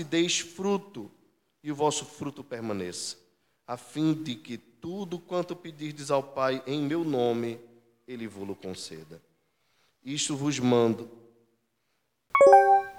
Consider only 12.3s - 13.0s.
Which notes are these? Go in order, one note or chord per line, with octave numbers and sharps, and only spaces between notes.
C#6
C#5
G4
G5